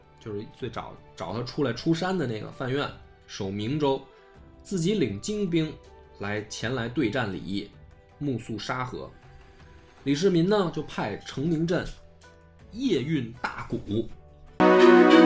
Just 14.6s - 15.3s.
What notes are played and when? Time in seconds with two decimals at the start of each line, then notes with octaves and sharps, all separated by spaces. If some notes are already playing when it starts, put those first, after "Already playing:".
Already playing: F#3 B3 D#4 F#4
14.80 F4
15.10 E4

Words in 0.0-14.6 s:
就是最早找他出来出山的那个范愿，守明州，自己领精兵来前来对战李毅，目宿沙河。李世民呢，就派程明镇夜运大鼓，